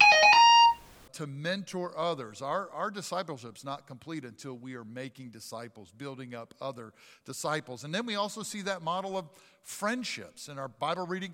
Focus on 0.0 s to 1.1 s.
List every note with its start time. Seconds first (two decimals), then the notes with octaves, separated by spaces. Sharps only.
0.01 G#5
0.12 D#5
0.23 G#5
0.33 A#5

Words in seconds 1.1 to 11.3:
to mentor others? Our, our discipleship's not complete until we are making disciples, building up other disciples. And then we also see that model of friendships. In our Bible reading